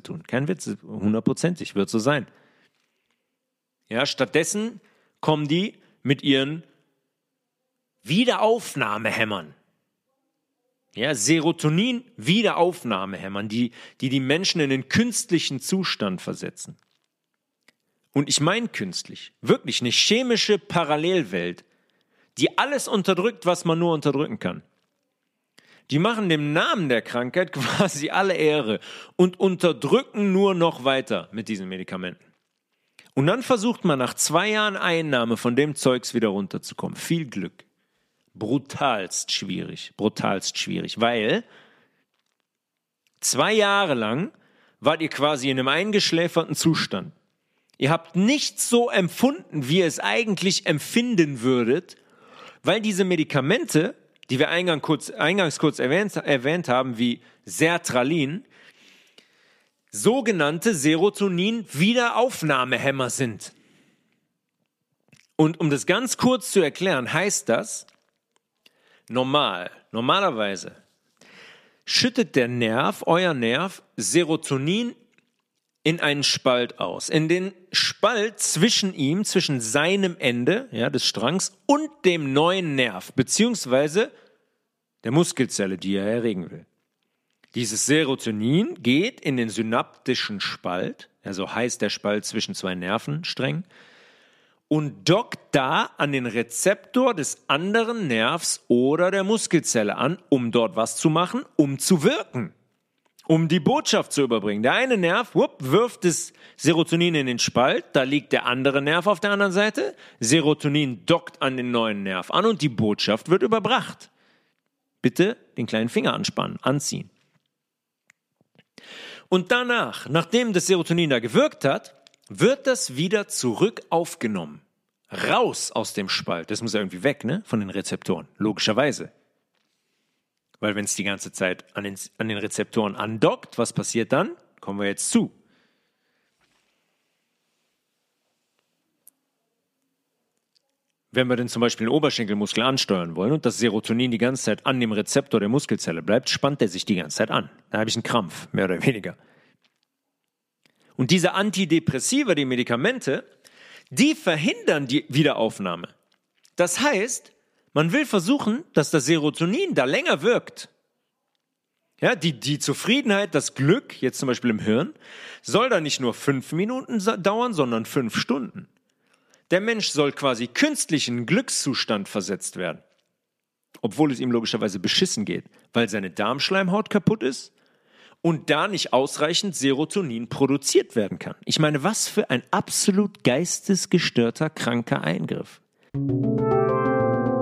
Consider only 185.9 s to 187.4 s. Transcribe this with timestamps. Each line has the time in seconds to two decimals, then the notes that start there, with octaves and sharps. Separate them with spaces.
185.94 C#3
186.09 B2
186.23 A3
186.38 A4
186.51 G4
186.69 C5
186.85 C4
187.00 A#2
187.13 B3
187.26 C4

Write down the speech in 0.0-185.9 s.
tun? Kein Witz, hundertprozentig, wird so sein. Ja, stattdessen kommen die mit ihren Wiederaufnahmehämmern. Ja, Serotonin Wiederaufnahmehämmern, die, die die Menschen in den künstlichen Zustand versetzen. Und ich meine künstlich, wirklich eine chemische Parallelwelt, die alles unterdrückt, was man nur unterdrücken kann. Die machen dem Namen der Krankheit quasi alle Ehre und unterdrücken nur noch weiter mit diesen Medikamenten. Und dann versucht man nach zwei Jahren Einnahme von dem Zeugs wieder runterzukommen. Viel Glück. Brutalst schwierig. Brutalst schwierig. Weil zwei Jahre lang wart ihr quasi in einem eingeschläferten Zustand. Ihr habt nichts so empfunden, wie ihr es eigentlich empfinden würdet, weil diese Medikamente die wir eingangs kurz, eingangs kurz erwähnt, erwähnt haben, wie Sertralin, sogenannte Serotonin-Wiederaufnahmehämmer sind. Und um das ganz kurz zu erklären, heißt das, normal, normalerweise schüttet der Nerv, euer Nerv, Serotonin in einen Spalt aus. In den Spalt zwischen ihm, zwischen seinem Ende, ja, des Strangs und dem neuen Nerv, beziehungsweise der Muskelzelle, die er erregen will. Dieses Serotonin geht in den synaptischen Spalt, also heißt der Spalt zwischen zwei Nervensträngen, und dockt da an den Rezeptor des anderen Nervs oder der Muskelzelle an, um dort was zu machen, um zu wirken, um die Botschaft zu überbringen. Der eine Nerv whoop, wirft das Serotonin in den Spalt, da liegt der andere Nerv auf der anderen Seite, Serotonin dockt an den neuen Nerv an und die Botschaft wird überbracht bitte den kleinen Finger anspannen, anziehen. Und danach, nachdem das Serotonin da gewirkt hat, wird das wieder zurück aufgenommen. Raus aus dem Spalt. Das muss ja irgendwie weg, ne? Von den Rezeptoren. Logischerweise. Weil wenn es die ganze Zeit an den, an den Rezeptoren andockt, was passiert dann? Kommen wir jetzt zu. Wenn wir denn zum Beispiel den Oberschenkelmuskel ansteuern wollen und das Serotonin die ganze Zeit an dem Rezeptor der Muskelzelle bleibt, spannt er sich die ganze Zeit an. Da habe ich einen Krampf, mehr oder weniger. Und diese Antidepressiva, die Medikamente, die verhindern die Wiederaufnahme. Das heißt, man will versuchen, dass das Serotonin da länger wirkt. Ja, die, die Zufriedenheit, das Glück, jetzt zum Beispiel im Hirn, soll da nicht nur fünf Minuten dauern, sondern fünf Stunden. Der Mensch soll quasi künstlichen Glückszustand versetzt werden. Obwohl es ihm logischerweise beschissen geht, weil seine Darmschleimhaut kaputt ist und da nicht ausreichend Serotonin produziert werden kann. Ich meine, was für ein absolut geistesgestörter, kranker Eingriff.